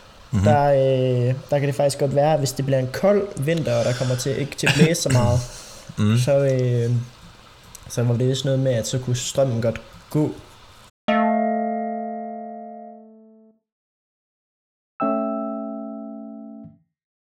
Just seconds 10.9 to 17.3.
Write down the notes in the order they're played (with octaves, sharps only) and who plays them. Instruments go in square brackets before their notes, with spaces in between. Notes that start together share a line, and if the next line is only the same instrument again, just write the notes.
[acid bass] A3 [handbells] D#5 F5
[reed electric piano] A3 C#4 E5 G5 E6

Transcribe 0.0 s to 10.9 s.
Mhm. mm-hmm. der, øh, der kan det faktisk godt være, hvis det bliver en kold vinter, og der kommer til, ikke til at blæse så meget, Mm. så, øh, så var det vist noget med, at så kunne strømmen godt gå.